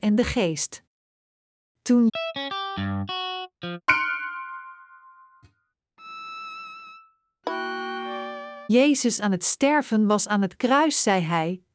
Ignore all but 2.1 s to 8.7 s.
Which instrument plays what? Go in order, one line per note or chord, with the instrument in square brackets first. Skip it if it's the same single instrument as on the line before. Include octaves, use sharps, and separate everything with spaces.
[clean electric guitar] E5
C#4
G4
G2
F#4
F3
[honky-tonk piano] C6 F6 F#6 C#7 D7
[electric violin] E6
[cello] A#3 G5 [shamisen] E4 [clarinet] F#4 [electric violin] F#6
[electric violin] D5